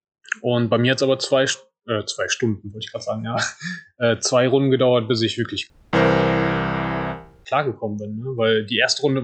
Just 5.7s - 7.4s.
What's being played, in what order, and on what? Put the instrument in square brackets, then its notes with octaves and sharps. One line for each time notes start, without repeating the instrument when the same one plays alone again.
[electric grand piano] C2 E3 A#4 C5